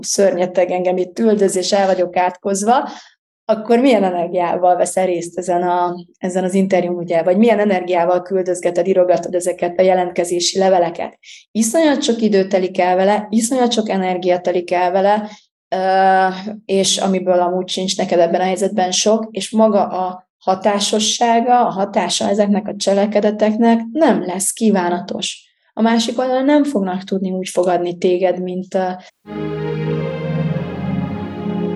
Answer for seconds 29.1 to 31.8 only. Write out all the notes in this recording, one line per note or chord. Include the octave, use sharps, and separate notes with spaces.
D#2 D#3 G#3 G#4
A#4
F2 D#3 A#3 C5
F2 C#3 G3 G#4
G#4
G2 F3 G#3
G#4